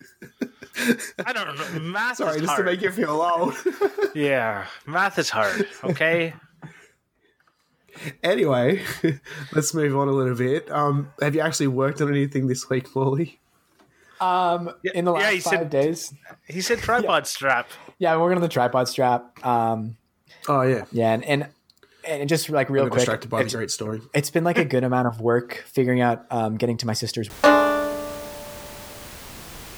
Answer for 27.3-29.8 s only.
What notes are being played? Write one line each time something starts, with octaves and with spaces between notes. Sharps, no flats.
G#3 A3 D4